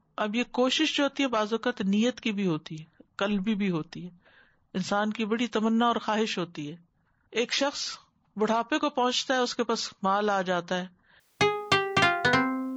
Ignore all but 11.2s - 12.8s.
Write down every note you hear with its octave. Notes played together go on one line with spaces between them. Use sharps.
G#4
G4
G4
F4
B3
C4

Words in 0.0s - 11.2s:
اب یہ کوشش جو ہوتی ہے، بعض اوقات نیت کی بھی ہوتی ہے، قلبی بھی ہوتی ہے۔ انسان کی بڑی تمنا اور خواہش ہوتی ہے۔ ایک شخص بڑھاپے کو پہنچتا ہے، اس کے پاس مال آ جاتا ہے،